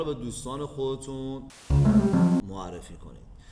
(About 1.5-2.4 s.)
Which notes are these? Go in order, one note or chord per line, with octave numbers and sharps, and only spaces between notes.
C#2
C2 G#3 A3
G3
F3 F#3 C4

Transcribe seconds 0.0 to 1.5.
به دوستان خودتون